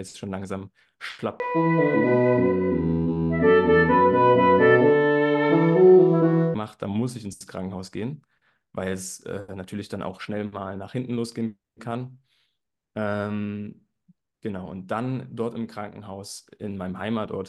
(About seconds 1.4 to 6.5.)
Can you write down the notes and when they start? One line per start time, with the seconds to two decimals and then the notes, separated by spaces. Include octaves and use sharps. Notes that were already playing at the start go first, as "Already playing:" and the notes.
Already playing: B4
1.55 E3
1.79 D3
1.95 A2
2.02 B2
2.38 F#2
2.72 E2
3.07 E2
3.31 E5
3.42 F#2 A4 D5
3.65 E2 A4 D5
3.88 F#2 B4
4.13 B2 B4
4.36 F#2 B4 E5
4.58 B2 A4 D5
4.82 D3 A4
5.51 E3
5.76 F#3
5.98 E3
6.10 E4
6.22 E3 F#4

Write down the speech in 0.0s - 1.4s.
jetzt schon langsam schlapp